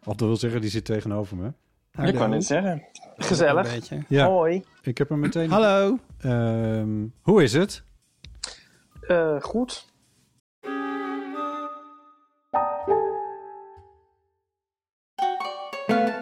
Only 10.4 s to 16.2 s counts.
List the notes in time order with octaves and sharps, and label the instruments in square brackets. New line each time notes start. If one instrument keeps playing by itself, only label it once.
[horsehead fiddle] C#4 G4 [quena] G#4
[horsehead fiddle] D4 [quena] D#6
[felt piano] D5 F#5 G5 A5 A#5 D#6
G4 A4 G#5 A5
[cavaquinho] F#4 G5
D5 C#6
C#5
[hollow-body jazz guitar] A3 B3 [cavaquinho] C#5 F5
[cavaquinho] A5